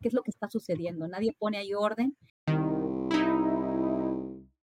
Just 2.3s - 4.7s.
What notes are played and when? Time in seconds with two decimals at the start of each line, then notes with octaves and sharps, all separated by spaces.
2.48 C2 D#3
3.11 D#4 E4